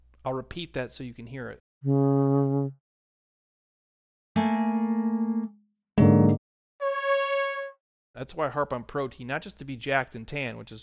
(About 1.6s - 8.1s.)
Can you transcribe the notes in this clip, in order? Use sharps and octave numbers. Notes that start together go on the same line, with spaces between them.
C#3
A3 A#3 G#5
G#2 D3 F#3 A#3
C#5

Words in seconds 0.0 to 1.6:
I'll repeat that so you can hear it.